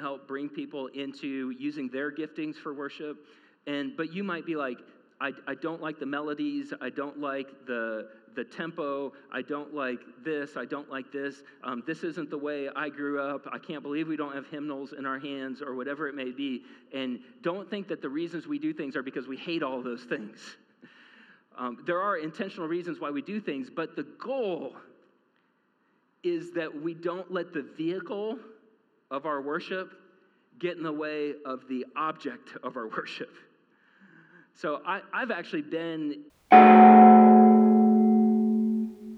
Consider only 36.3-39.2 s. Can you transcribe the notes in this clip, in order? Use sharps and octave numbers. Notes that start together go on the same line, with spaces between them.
A3 F#4 G#4 F#5